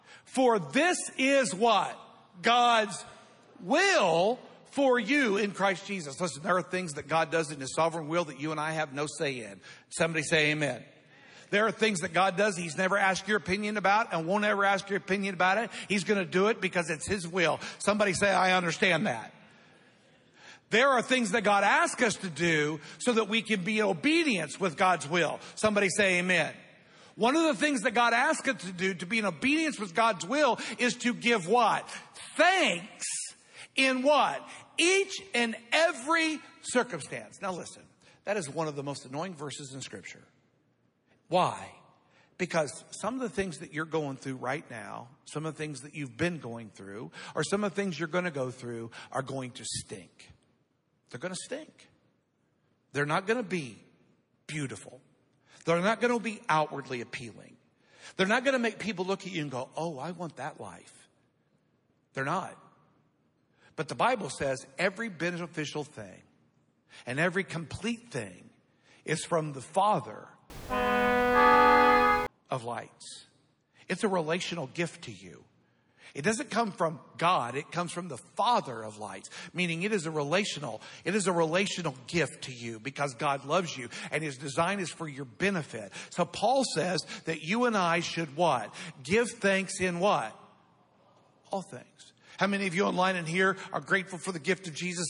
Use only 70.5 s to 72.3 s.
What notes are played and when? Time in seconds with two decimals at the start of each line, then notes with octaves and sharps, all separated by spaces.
70.70 G#3 B3
71.35 D4 G#4